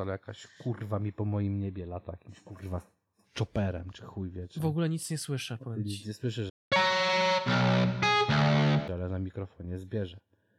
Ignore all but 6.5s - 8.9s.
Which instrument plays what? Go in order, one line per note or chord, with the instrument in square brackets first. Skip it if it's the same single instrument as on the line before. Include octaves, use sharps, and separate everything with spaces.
[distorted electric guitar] C#5 A#5
B1
G#4
D2